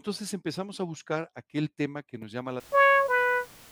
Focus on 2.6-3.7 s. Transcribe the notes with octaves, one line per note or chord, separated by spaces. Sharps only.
C#5
B4